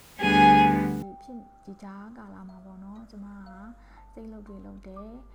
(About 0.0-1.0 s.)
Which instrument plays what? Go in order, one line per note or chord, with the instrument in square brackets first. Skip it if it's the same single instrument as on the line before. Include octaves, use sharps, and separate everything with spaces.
[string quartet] D2 D3 G3 B3 G#4 G#5